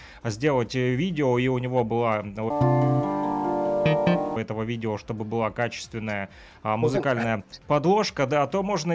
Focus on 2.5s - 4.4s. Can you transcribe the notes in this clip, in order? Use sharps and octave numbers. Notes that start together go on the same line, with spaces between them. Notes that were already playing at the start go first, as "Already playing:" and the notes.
Already playing: D3 D4
C3 F4
D3
G3
A#3
F4
D3
D#3 A#4
D#3 F3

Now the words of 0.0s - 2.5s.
сделать видео, и у него была, у